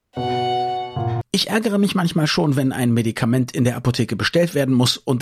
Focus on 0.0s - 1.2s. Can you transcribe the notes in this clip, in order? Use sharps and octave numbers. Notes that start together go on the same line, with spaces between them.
B2 F#5
A#2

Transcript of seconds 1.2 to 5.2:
Ich ärgere mich manchmal schon, wenn ein Medikament in der Apotheke bestellt werden muss und